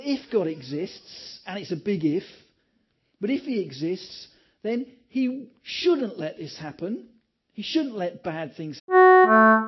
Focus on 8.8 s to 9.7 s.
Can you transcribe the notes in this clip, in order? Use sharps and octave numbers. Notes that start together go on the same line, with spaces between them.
F#4
A3